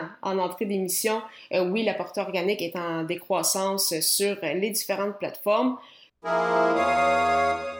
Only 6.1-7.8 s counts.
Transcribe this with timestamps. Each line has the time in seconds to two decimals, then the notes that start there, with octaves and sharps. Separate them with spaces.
6.25 F3 G#3 A#3 E4 G#4 A#4
6.75 E2 C#5 F5 D#6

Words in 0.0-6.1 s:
en, entrée d'émission, euh, oui, la portée organique est en décroissance sur les différentes plateformes,